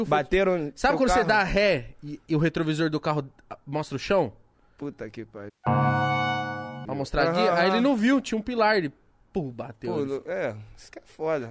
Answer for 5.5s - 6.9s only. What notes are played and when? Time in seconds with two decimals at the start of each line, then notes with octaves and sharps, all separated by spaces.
5.67 G#2 C#3 A#3 F#5